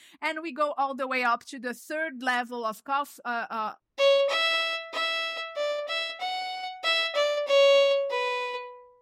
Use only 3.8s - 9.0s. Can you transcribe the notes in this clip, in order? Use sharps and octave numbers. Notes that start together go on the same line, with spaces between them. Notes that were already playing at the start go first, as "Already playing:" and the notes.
C#5
E5
E5
D5
E5
F#5
E5
D5
C#5
B4